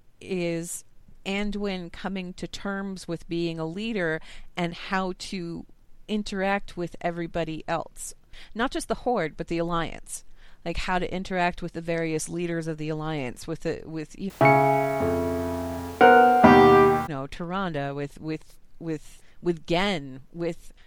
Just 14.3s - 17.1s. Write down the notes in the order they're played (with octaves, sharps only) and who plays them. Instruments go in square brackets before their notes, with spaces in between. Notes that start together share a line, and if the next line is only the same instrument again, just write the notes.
[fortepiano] C#3 [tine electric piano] E5 C#7 [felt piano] G#5
[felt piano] F2
[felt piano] B3 [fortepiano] A#4 C5 F#6 [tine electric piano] F#5
[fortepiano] D#2 B2 [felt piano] D#4 B5 [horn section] G4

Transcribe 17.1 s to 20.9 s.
know Tyrande with with with with Genn, with